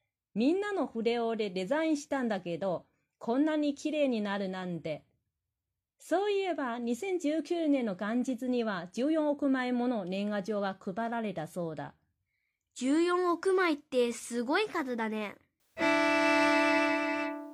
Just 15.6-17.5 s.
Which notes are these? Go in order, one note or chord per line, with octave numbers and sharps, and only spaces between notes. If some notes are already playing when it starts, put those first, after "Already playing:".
D4 E4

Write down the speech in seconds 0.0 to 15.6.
みんなのフレオでデザインしたんだけど、こんなに綺麗になるなんて。そういえば、2019年の元日には14億枚もの年賀状が配られたそうだ。14億枚ってすごい数だね。